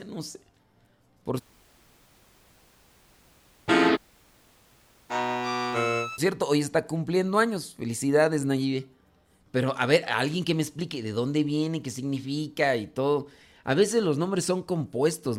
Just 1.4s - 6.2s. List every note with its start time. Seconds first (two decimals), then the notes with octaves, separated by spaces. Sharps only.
3.69 F3 G#3 A3 C4 C#4 E4
5.11 B2 D#4
5.44 D6
5.74 A#2 E6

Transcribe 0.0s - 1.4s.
no sé. Por